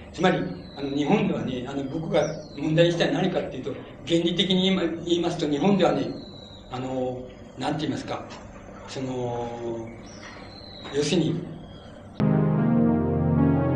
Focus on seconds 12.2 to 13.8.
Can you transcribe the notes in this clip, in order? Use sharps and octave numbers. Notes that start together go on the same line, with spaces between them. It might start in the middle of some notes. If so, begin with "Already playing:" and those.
Already playing: F2 C3 D#3 G#3
A#3
C#4